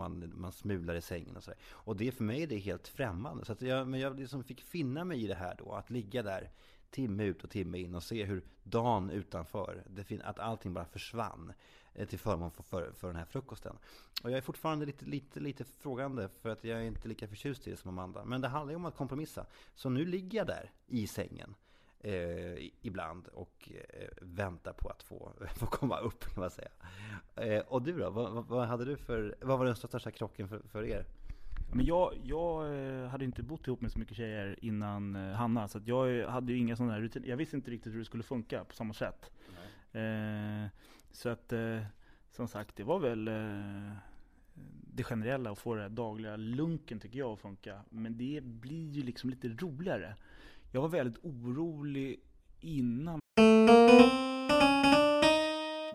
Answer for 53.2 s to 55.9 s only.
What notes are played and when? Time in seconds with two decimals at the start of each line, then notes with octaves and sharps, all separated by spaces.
53.38 A3
53.67 A#3
53.88 B3
53.99 C4
54.50 D4
54.61 C#4
54.84 C#4
54.92 D4
55.23 D#4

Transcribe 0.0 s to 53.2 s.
man, man smular i sängen och sådär. Och det för mig är det helt främmande. Så att jag, men jag liksom fick finna mig i det här då. Att ligga där timme ut och timme in och se hur dagen utanför, det fin- att allting bara försvann eh, till förmån för, för, för den här frukosten. Och jag är fortfarande lite, lite, lite frågande för att jag är inte lika förtjust i det som Amanda. Men det handlar ju om att kompromissa. Så nu ligger jag där i sängen eh, ibland och eh, väntar på att få, få komma upp kan man säga. Eh, och du då? Vad, vad, hade du för, vad var den största krocken för, för er? Men jag, jag eh, hade inte bott ihop med så mycket tjejer innan eh, Hanna, så att jag hade ju inga sådana rutiner. Jag visste inte riktigt hur det skulle funka på samma sätt. Eh, så att, som sagt, det var väl det generella att få den dagliga lunken tycker jag att funka. Men det blir ju liksom lite roligare. Jag var väldigt orolig innan